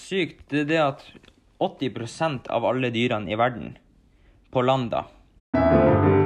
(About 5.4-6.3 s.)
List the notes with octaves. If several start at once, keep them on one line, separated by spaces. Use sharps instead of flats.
E2 E5
D3 F3 A3
G2
D3 G3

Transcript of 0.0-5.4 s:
sykt, det er det at 80% av alle dyrene i verden på landa